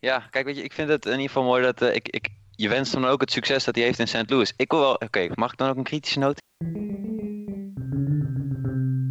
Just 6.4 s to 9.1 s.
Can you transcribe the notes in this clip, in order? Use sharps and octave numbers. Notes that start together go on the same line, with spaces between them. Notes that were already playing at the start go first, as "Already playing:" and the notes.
E3
G#3
G3
A3
G#3
G3
C3
C#3
D3
C3
C#3
C3
C3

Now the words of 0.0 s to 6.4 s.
Ja, kijk, weet je, ik vind het in ieder geval mooi dat ik, ik, je wenst hem ook het succes dat hij heeft in St. Louis. Ik wil wel, oké, okay, mag ik dan ook een kritische noot?